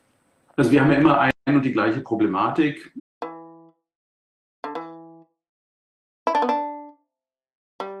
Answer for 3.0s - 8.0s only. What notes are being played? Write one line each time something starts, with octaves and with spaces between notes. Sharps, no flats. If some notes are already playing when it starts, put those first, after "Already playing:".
E3
D3
E3
E4
D4
B3
D4
G3